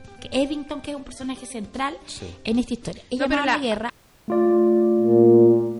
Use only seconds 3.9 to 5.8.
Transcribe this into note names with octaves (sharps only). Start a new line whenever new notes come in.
A3 F4 D5
A#2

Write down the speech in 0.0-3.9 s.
Que Eddington, que es un personaje central en esta historia, es No, pero llamado la- a la guerra.